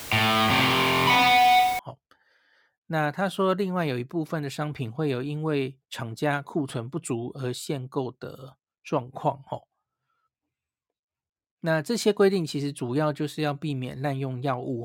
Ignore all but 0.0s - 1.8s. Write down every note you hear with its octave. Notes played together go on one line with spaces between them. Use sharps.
A2
F2 C3
F#5 B5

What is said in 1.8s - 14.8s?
哦，那他说，另外有一部分的商品会有因为厂家库存不足而限购的状况。哦，那这些规定其实主要就是要避免滥用药物。